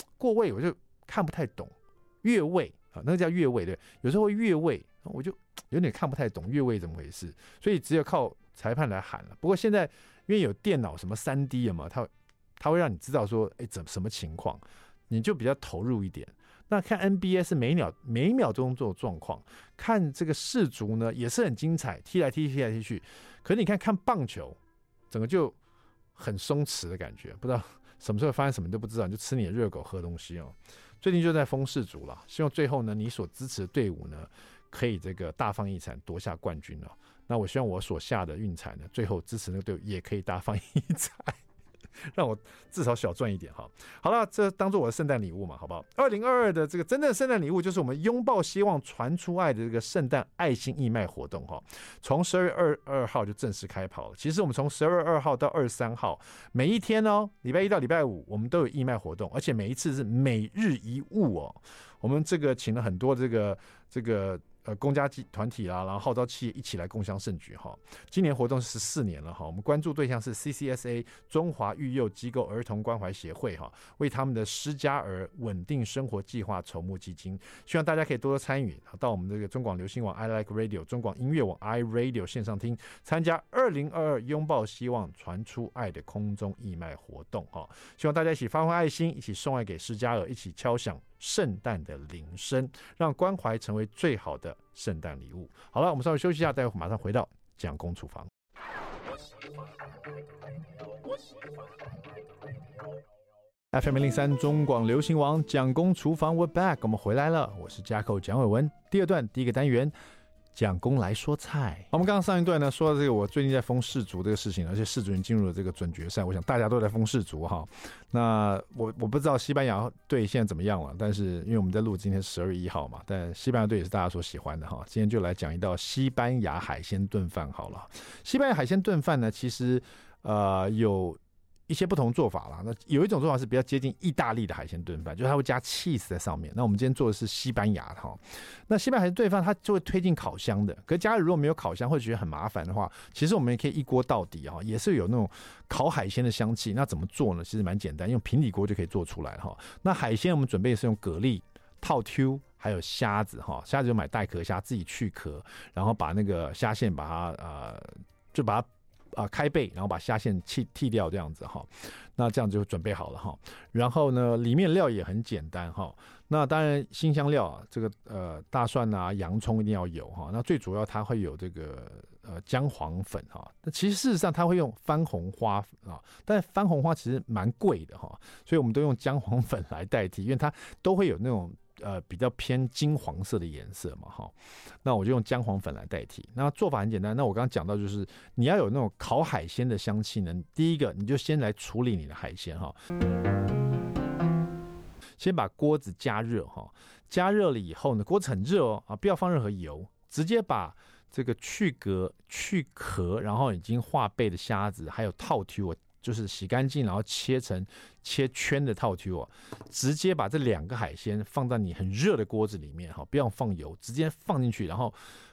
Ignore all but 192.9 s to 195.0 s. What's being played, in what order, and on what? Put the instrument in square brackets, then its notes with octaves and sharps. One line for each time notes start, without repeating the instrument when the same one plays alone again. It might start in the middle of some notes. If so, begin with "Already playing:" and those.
Already playing: [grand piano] F3
[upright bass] F2 [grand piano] A#3
[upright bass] G2 [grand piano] F4
[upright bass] C3 [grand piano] G#3
[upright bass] B2 [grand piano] F3
[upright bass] D3 [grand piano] C4
[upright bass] E3 [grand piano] F4